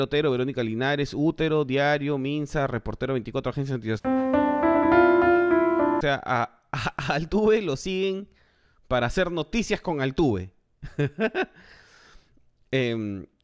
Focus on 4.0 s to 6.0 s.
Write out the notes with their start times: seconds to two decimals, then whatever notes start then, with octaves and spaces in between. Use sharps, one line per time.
4.05 C4
4.33 D4
4.63 E4
4.74 D4
4.83 E4
4.92 F4
5.22 F4
5.51 E4
5.79 D4